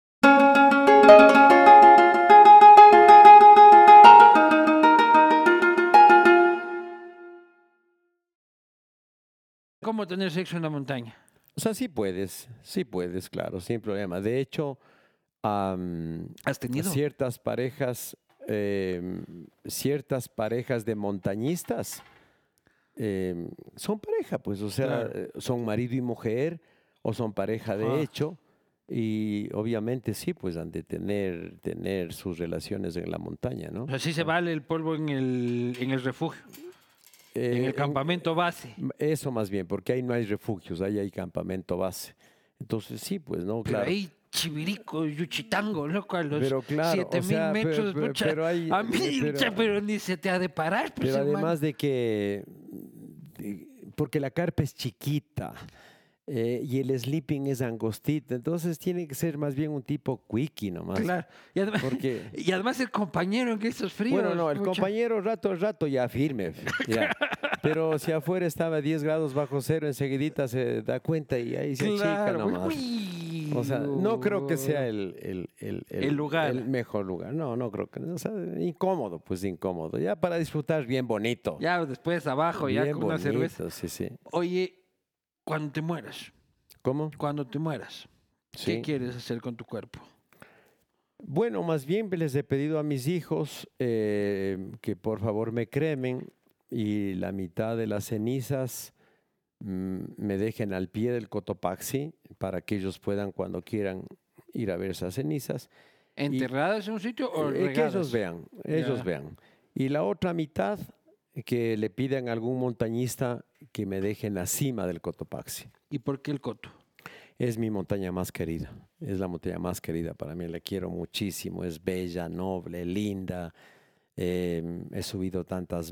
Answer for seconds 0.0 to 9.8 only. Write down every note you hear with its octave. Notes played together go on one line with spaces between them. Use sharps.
C#4 C#5
C#4
C#4
C#4
G#4 C#5
C#4
D#5
C#4
C#5
C#4
F4 C#5
G#4
F4
F4
F4
G#4
G#4
G#4
G#4 G#5
F4
G#4
G#4
G#4
G#4
F4
G#4
A#4 A#5
A#4
D#4
D#4
D#4
A#4
A#4
D#4
A#4
F4
F4
F4
A#4 G#5
F4
F4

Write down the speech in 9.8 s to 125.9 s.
cómo tener sexo en la montaña. O sea, sí puedes, sí puedes, claro, sin problema. De hecho, am, ¿Has tenido? ciertas parejas, eh, ciertas parejas de montañistas eh, son pareja, pues, o sea, Claro. eh, son marido y mujer o son pareja de Ah. hecho. Y obviamente sí, pues han de tener, tener sus relaciones en la montaña, ¿no? O sea, sí se vale el polvo en el, en el refugio, en Eh, el campamento base. Eso más bien, porque ahí no hay refugios, ahí hay campamento base. Entonces sí, pues, ¿no? Pero claro. ahí Chivirico, Yuchitango, loco, a los Pero claro, siete o mil sea, pero- metros, pero- pero hay- a mí, pero- pucha, pero ni se te ha de parar, pues, Pero además de que, de- porque la carpa es chiquita eh, y el sleeping es angostito, entonces tiene que ser más bien un tipo quickie nomás. Claro. Y además, Porque- y además el compañero en estos fríos. Bueno, no, el compañero rato a rato ya firme. ya. Pero si afuera estaba a 10 grados bajo cero, enseguidita se da cuenta y ahí se Claro, nomás. uy, O sea, no creo que sea el, el, el- El lugar. el mejor lugar. No, no creo que. O sea, incómodo, pues incómodo. Ya para disfrutar bien bonito. Ya después abajo, ya con una bonito, cerveza. Sí, sí. Oye, cuando te mueras, ¿Cómo? cuando te mueras, ¿qué quieres hacer con tu cuerpo? Bueno, más bien les he pedido a mis hijos eh, que por favor me cremen y la mitad de las cenizas mm, me dejen al pie del Cotopaxi para que ellos puedan cuando quieran ir a ver esas cenizas. ¿Enterradas en un sitio o Eh, que ellos vean, ellos Ya. vean. Y la otra mitad que le pidan a algún montañista que me deje en la cima del Cotopaxi. ¿Y por qué el coto? Es mi montaña más querida, es la montaña más querida para mí, la quiero muchísimo, es bella, noble, linda, eh, he subido tantas